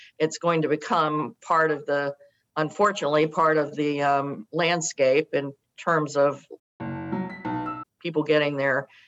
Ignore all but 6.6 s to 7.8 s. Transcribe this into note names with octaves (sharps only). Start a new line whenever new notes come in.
F#1
F#3
B6
B1
E6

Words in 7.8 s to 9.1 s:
people getting their